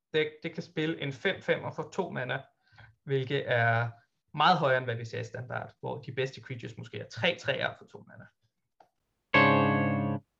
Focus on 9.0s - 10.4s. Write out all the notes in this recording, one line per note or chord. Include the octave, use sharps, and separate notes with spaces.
G#2 C#3 D4 C5 C#5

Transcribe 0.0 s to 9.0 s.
deck, det kan spille en 5-5'er for to mana, hvilket er meget højere, end hvad vi ser i standard, hvor de bedste creatures måske er tre træer for to mana.